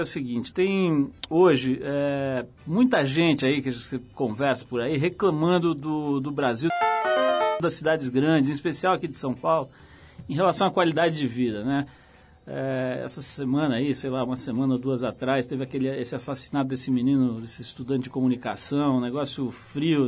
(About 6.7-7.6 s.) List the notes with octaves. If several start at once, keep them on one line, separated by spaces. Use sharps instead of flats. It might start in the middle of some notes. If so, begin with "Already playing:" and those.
Already playing: F5
A4
F#4 D#5
C4
F4
A4